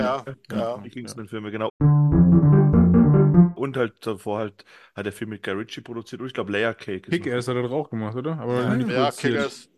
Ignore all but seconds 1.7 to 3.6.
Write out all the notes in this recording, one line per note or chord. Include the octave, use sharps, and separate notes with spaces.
D3
F2 E3
E3
D3
G3
F2 A#3
A#3
D3
G3
F3